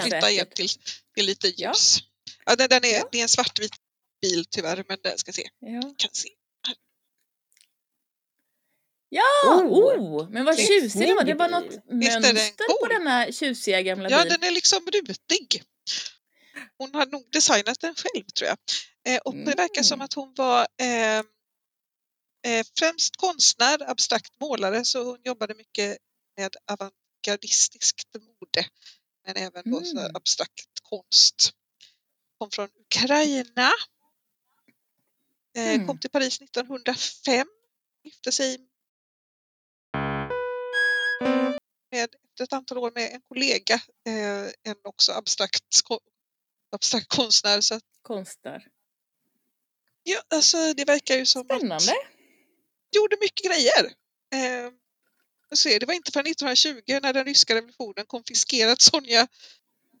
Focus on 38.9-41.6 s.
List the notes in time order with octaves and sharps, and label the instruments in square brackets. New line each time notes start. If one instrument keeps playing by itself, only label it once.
[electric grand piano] C#2
B4
[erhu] G#6
[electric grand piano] B3 C4 [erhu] D5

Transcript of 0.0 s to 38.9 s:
flytta Säkert. till, till lite Ja. ljus. Ja, den, den är, Ja. Det är en svartvit bil tyvärr, men den ska se. Ja. Kan se. Ja! Oh. Oh, men vad tjusig den var. Det var något är den mönster på denna tjusiga gamla Ja, bil. den är liksom rutig. Hon har nog designat den själv tror jag. Eh, och det verkar som Mm. att hon var eh, eh, främst konstnär, abstrakt målare, så hon jobbade mycket med avantgardistiskt mode, men även då så Mm. abstrakt konst. Kom från Ukraina. Eh, Mm. Kom till Paris 1905. Gifte sig